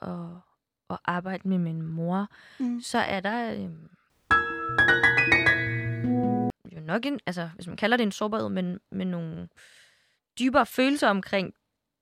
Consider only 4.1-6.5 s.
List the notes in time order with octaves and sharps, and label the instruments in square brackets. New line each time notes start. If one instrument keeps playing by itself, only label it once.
[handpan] A#4 [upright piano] E6 G#6
[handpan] E4
B2
[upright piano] G#6
[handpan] A#4 [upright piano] F#6 A#6
[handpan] B2 [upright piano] G#6 B6
[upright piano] B6 D#7
[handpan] E4 [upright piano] A#6 C#7
[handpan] A#2 [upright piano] G#6 B6
[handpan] A#2
A#2
B3
G#3